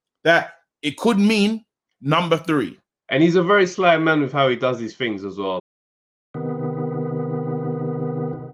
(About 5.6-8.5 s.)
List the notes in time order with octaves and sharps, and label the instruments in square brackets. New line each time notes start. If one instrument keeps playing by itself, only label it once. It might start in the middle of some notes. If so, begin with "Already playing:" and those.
[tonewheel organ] C3 D#3 B3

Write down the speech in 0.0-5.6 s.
that it could mean number three. And he's a very sly man with how he does these things as well.